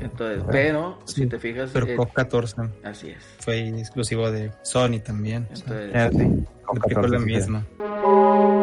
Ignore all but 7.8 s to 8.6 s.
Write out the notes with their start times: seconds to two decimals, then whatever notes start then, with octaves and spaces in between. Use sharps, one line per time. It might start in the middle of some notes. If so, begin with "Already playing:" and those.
Already playing: G#3
8.03 G4 C#5 G#5 B5